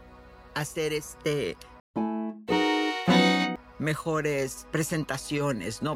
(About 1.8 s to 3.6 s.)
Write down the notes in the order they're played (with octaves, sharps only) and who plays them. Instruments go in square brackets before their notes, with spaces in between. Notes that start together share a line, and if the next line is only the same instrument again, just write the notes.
[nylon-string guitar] A3 E4 G#5
[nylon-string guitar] D#4 G#4 B4 [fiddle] F#4 A#4
[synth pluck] F3 F#3 B3 [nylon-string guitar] C#4 [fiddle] D#4 F#5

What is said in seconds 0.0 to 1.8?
hacer este,